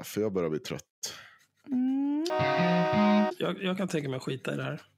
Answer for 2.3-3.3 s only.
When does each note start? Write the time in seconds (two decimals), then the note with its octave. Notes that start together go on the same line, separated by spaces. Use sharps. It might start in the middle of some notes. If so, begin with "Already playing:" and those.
Already playing: D#4 F#4
2.40 C#3
2.58 F3
2.94 G#3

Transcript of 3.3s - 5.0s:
Jag, jag kan tänka mig att skita i det här.